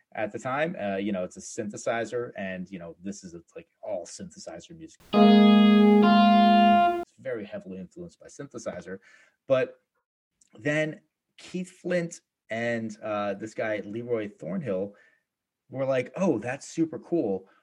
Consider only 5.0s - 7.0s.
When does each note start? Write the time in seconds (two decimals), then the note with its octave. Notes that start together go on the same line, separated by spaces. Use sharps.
5.14 G#3 A#3 G#4
6.04 F4